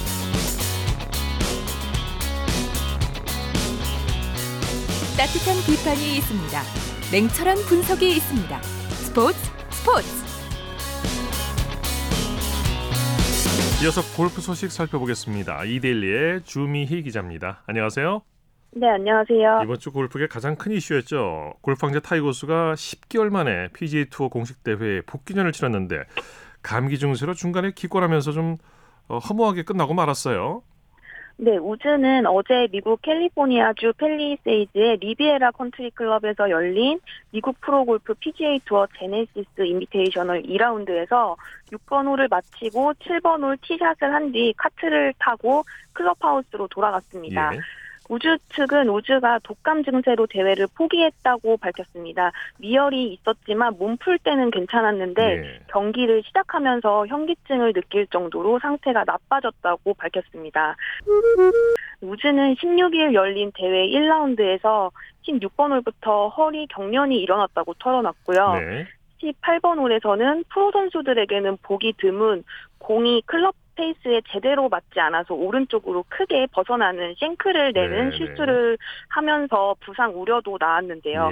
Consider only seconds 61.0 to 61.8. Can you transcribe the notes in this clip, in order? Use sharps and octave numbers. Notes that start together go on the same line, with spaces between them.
G#4
A#4
F#4
A#4